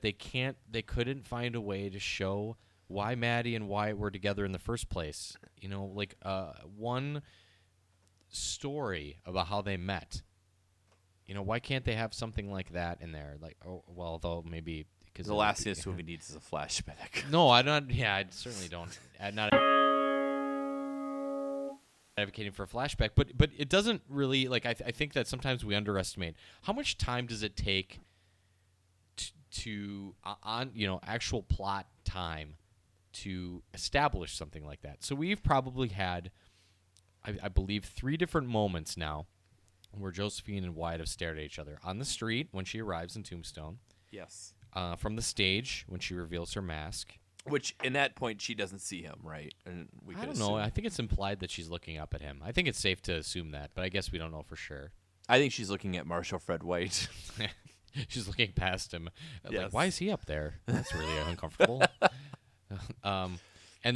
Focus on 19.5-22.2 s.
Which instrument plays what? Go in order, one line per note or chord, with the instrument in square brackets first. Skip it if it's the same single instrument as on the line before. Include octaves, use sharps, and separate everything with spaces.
[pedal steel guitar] C#4 G#4 C#5 D#5